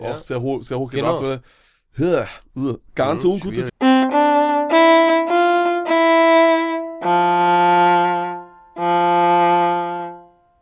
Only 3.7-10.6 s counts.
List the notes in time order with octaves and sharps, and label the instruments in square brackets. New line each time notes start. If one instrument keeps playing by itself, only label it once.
[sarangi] C4
D4
E4
F4
E4
F3
F3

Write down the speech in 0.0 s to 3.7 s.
auch sehr hoch, sehr hoch Genau. gebracht wurde. Uh, Ganz Mhm, ungute schwierig.